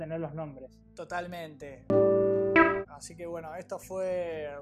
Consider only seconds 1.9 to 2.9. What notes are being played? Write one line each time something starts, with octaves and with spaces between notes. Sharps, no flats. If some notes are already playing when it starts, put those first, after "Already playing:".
Already playing: A2 G3 D4
E4